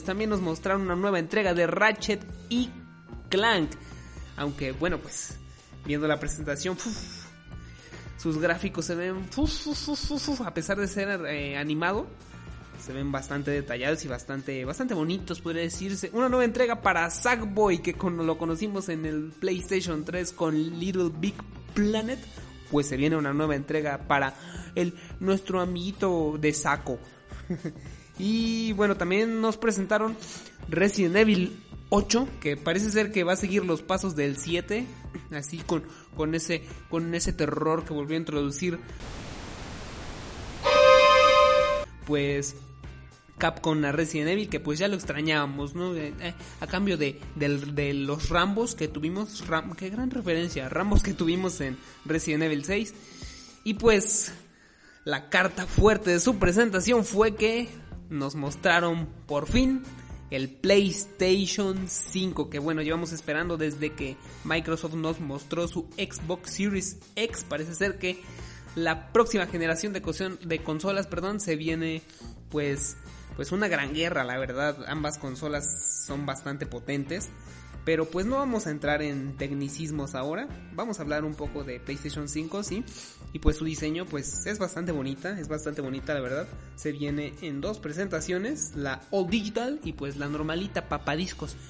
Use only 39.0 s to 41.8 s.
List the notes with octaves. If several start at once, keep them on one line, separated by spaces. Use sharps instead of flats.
C5 D5 D#6